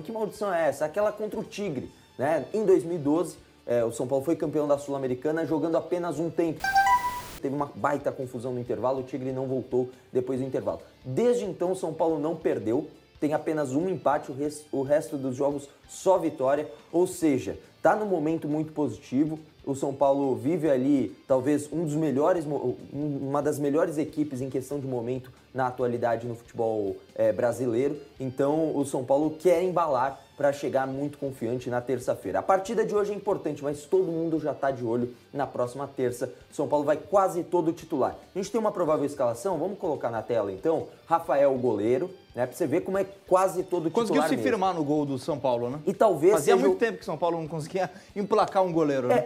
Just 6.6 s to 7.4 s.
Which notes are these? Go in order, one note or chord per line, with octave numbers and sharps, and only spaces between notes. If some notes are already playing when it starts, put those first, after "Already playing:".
G5
G5
B5